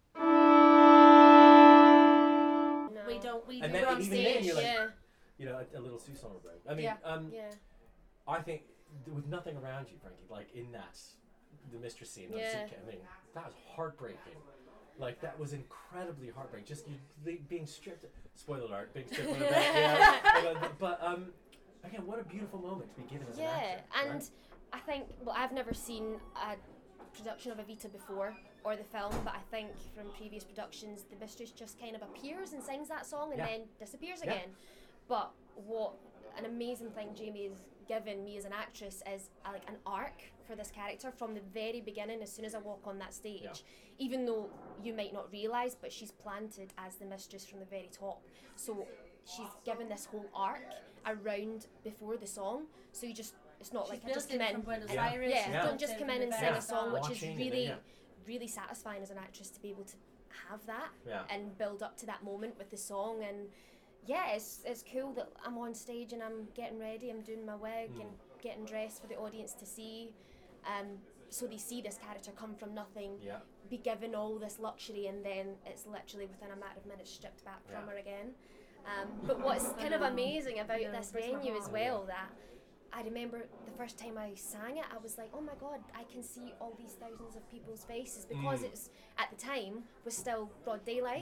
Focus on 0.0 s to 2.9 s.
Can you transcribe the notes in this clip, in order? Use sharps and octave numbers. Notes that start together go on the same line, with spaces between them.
D4 E4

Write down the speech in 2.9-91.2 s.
No. we don't. We And do then on even then stage. you're like- yeah, You know, a, a little Susan break. I mean, Yeah. um, yeah. I think th- with nothing around you, Frankie, like in that, the mistress scene, Yeah. I mean, that was heartbreaking. Like that was incredibly heartbreaking. Just you being stripped. Spoiler alert, being stripped the. Yeah. but, but um, again, what a beautiful moment to be given as Yeah, an actor. and right? I think well, I've never seen a production of Evita before or the film, but I think from previous productions, the mistress just kind of appears and sings that song and Yeah. then disappears Yeah. again. But what an amazing thing Jamie has given me as an actress is uh, like an arc for this character from the very beginning. As soon as I walk on that stage, Yeah. even though you might not realise, but she's planted as the mistress from the very top. So she's given this whole arc around before the song, so you just it's not She's like I just come in. from Buenos and- Aires, yeah, she's don't just come in and the sing a song, which is Watching it, really, yeah. really satisfying as an actress to be able to have that Yeah. and build up to that moment with the song and. Yeah, it's, it's cool that I'm on stage and I'm getting ready, I'm doing my wig Mm. and getting dressed for the audience to see. Um, so they see this character come from nothing, Yeah. be given all this luxury, and then it's literally within a matter of minutes stripped back from Yeah. her again. Um, but what's kind of amazing about Yeah, this breaks my venue as heart. well that I remember the first time I sang it, I was like, oh my god, I can see all these thousands of people's faces because Mm. it's at the time was still broad daylight.